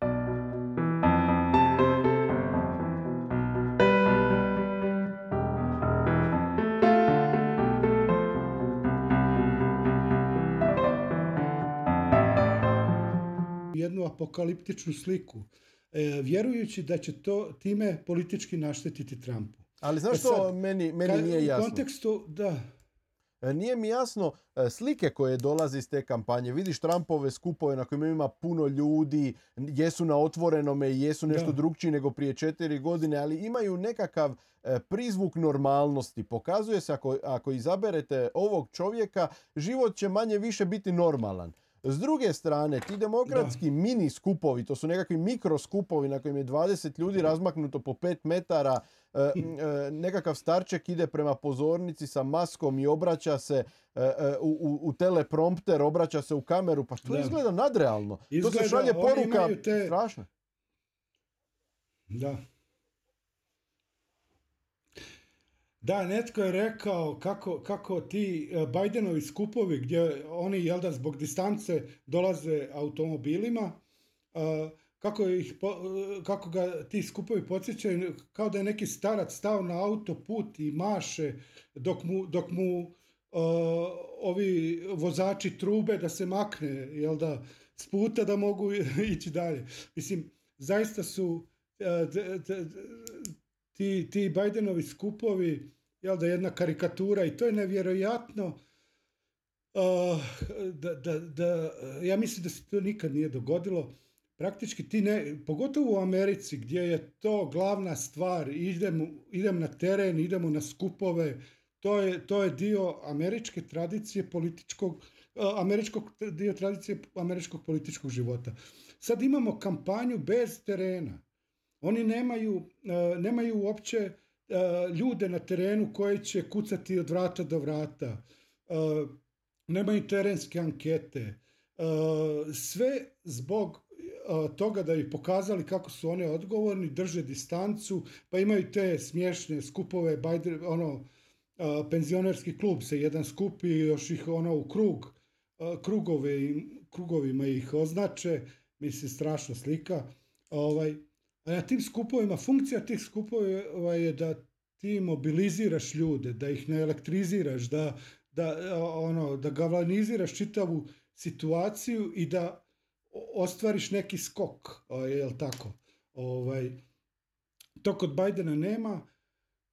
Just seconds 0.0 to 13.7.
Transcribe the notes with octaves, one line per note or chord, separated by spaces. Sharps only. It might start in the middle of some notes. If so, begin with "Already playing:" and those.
B1 D5
B2
B2
E3
F2
F2
C3 A5
C3 C5
C3 A4
G1 C5
F2
E3
B2
B1
B2
G3 B4
B1
G3
G3
G3
G3
E1 G4
E2
E1
E3
F2
A3
A3 F4
D3
A3
B1 G4
A3 A4
F3 C5
C2
B2
C2
C2
B2
C2
C2
C2
E3
G1 E5
D5
C5
G1 D5
E3
D3
D3
F2
A1 E5
A2 D5
A1 C5
F3
F3
F3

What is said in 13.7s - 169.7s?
jednu apokaliptičnu sliku, e, vjerujući da će to time politički naštetiti Trumpu. Ali znaš e što meni, meni nije jasno? U kontekstu, da, E, nije mi jasno e, slike koje dolaze iz te kampanje. Vidiš Trumpove skupove na kojima ima puno ljudi, jesu na otvorenome i jesu nešto drugčiji nego prije četiri godine, ali imaju nekakav e, prizvuk normalnosti. Pokazuje se ako, ako izaberete ovog čovjeka, život će manje više biti normalan. S druge strane, ti demokratski mini skupovi, to su nekakvi mikro skupovi na kojim je 20 ljudi razmaknuto po 5 metara, e, e, nekakav starček ide prema pozornici sa maskom i obraća se e, u, u, teleprompter, obraća se u kameru, pa to izgleda nadrealno. to se šalje poruka te... strašno. Da. Da, netko je rekao kako, kako ti e, Bidenovi skupovi gdje oni jel da zbog distance dolaze automobilima, uh, kako, ih, kako ga ti skupovi podsjećaju, kao da je neki starac stao na autoput i maše dok mu, dok mu ovi vozači trube da se makne, jel da, s puta da mogu ići dalje. Mislim, zaista su ti, ti Bidenovi skupovi, jel da, jedna karikatura i to je nevjerojatno da, da, da, ja mislim da se to nikad nije dogodilo. Praktički ti ne, pogotovo u Americi gdje je to glavna stvar, idemo, idem na teren, idemo na skupove, to je, to je dio američke tradicije političkog, američkog, dio tradicije američkog političkog života. Sad imamo kampanju bez terena. Oni nemaju, nemaju uopće ljude na terenu koji će kucati od vrata do vrata. Nemaju terenske ankete. Sve zbog toga da bi pokazali kako su oni odgovorni, drže distancu, pa imaju te smiješne skupove, ono, penzionerski klub se jedan skupi, još ih ono u krug, krugove, krugovima ih označe, mislim strašna slika. Ovaj, na tim skupovima, funkcija tih skupova je da ti mobiliziraš ljude, da ih ne elektriziraš, da, da, ono, da galvaniziraš čitavu situaciju i da ostvariš neki skok, jel tako? Ovaj, to kod Bajdena nema.